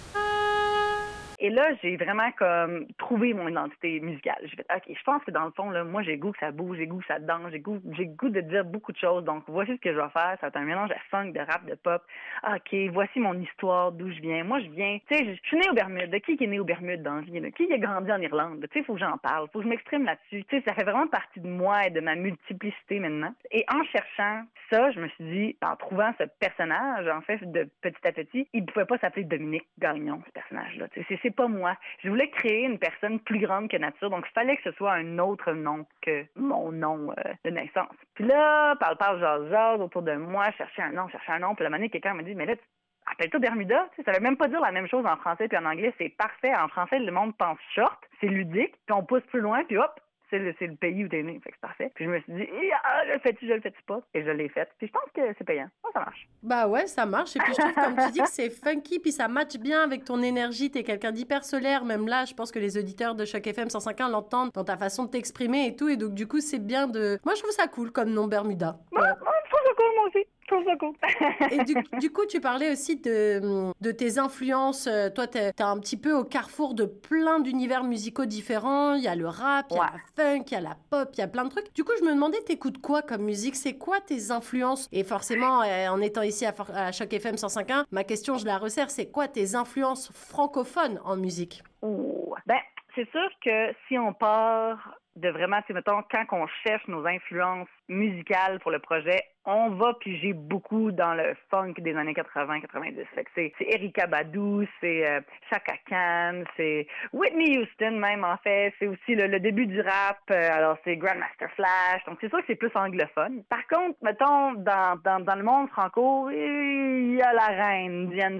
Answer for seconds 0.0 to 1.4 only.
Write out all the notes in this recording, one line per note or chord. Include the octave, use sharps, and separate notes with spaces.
G#4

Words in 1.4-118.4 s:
Et là, j'ai vraiment comme trouvé mon identité musicale. J'ai fait, OK, je pense que dans le fond, là, moi, j'ai goût que ça bouge, j'ai goût que ça danse, j'ai goût, j'ai goût de dire beaucoup de choses. Donc, voici ce que je vais faire. Ça va être un mélange de funk, de rap, de pop. OK, voici mon histoire, d'où je viens. Moi, je viens, tu sais, je suis née aux Bermudes. De qui est né aux Bermudes dans la vie? Qui a grandi en Irlande? Tu sais, faut que j'en parle. Faut que je m'exprime là-dessus. Tu sais, ça fait vraiment partie de moi et de ma multiplicité maintenant. Et en cherchant ça, je me suis dit, en trouvant ce personnage, en fait, de petit à petit, il ne pouvait pas s'appeler Dominique Gagnon, ce personnage-là. C'est pas moi. Je voulais créer une personne plus grande que nature, donc il fallait que ce soit un autre nom que mon nom euh, de naissance. Puis là, parle, parle, jase, jase autour de moi, chercher un nom, chercher un nom. Puis la manière, quelqu'un m'a dit, mais là, appelle-toi Bermuda? Tu sais, ça veut même pas dire la même chose en français puis en anglais. C'est parfait. En français, le monde pense short, c'est ludique, puis on pousse plus loin, puis hop, c'est le, le, pays où t'es né. Fait que c'est parfait. Puis je me suis dit, ah, je le fais-tu, je le fais-tu pas? Et je l'ai fait. Puis je pense que c'est payant. ça marche. Bah ouais, ça marche. Et puis je trouve, comme tu dis, que c'est funky, puis ça match bien avec ton énergie. T'es quelqu'un d'hyper solaire. Même là, je pense que les auditeurs de chaque FM 105.1 l'entendent dans ta façon de t'exprimer et tout. Et donc, du coup, c'est bien de. Moi, je trouve ça cool comme nom Bermuda. Ouais, ouais je trouve ça cool, moi aussi. Et du, coup, tu parlais aussi de, de tes influences. Euh, toi, tu es, un petit peu au carrefour de plein d'univers musicaux différents. Il y a le rap, il y a la funk, il y a la pop, il y a plein de trucs. Du coup, je me demandais, t'écoutes quoi comme musique? C'est quoi tes influences? Et forcément, euh, en étant ici à, à Choc FM 105.1, ma question, je la resserre, c'est quoi tes influences francophones en musique? Ouh, ben, c'est sûr que si on part de vraiment, tu mettons, quand on cherche nos influences musicales pour le projet, on va piger beaucoup dans le funk des années 80-90. c'est, c'est Erika Badu, c'est euh, Chaka Khan, c'est Whitney Houston même en fait. C'est aussi le, début du rap. Euh, alors c'est Grandmaster Flash. Donc c'est sûr que c'est plus anglophone. Par contre, mettons dans, dans, dans le monde franco, il y a la reine Diane